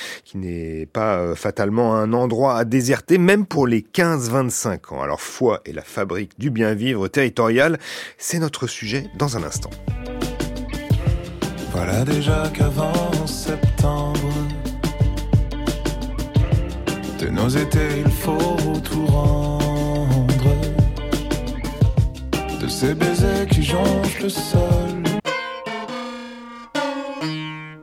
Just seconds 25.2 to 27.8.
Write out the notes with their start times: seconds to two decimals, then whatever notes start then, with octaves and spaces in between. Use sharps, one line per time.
25.25 A#3 B4 C5
25.66 G#3
25.88 A#3
26.75 C4 C#4
27.21 D#3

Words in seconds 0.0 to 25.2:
qui n'est pas euh, fatalement un endroit à déserter, même pour les 15-25 ans. Alors Foix est la fabrique du bien vivre territorial, c'est notre sujet dans un instant. Voilà déjà qu'avant septembre, de nos étés il faut tout rendre. De ces baisers qui jonchent le sol,